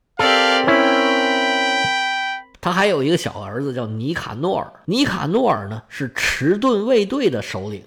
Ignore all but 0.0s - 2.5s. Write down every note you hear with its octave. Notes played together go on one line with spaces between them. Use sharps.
C4 G4 A4 A#4 D5 F5
C#4 E4 G5 B5